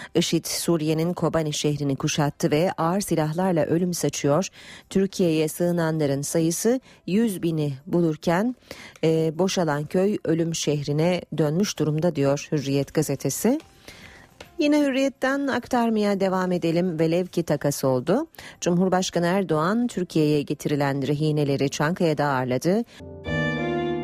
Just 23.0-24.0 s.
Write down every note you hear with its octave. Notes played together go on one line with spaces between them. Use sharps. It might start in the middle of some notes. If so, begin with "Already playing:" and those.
Already playing: F2 D3 G3 D4
D#2 D#3 B3 D5
F4